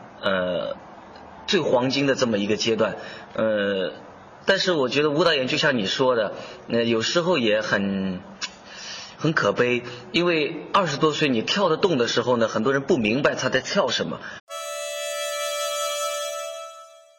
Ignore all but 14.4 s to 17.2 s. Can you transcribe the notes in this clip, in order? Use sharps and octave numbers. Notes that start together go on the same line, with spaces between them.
D5 E5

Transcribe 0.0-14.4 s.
呃。最黄金的这么一个阶段，呃，但是我觉得舞蹈演员就像你说的，那，有时候也很很可悲，因为二十多岁你跳得动的时候呢，很多人不明白他在跳什么，